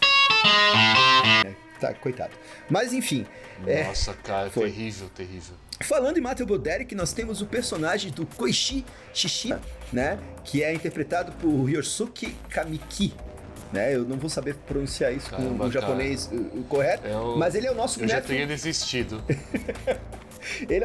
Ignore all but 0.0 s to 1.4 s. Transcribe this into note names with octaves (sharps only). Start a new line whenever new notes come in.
C#5
A4
G#3
A2
G4 C5
A2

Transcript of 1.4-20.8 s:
né? Tá, coitado. Mas enfim. É, Nossa, cara, foi. terrível, terrível. Falando em Matthew Broderick, nós temos o personagem do Koichi Shishima, né? Que é interpretado por Yosuke Kamiki. Né? Eu não vou saber pronunciar isso Caramba, com o japonês correto, eu, mas ele é o nosso Eu Matthew... já teria desistido. ele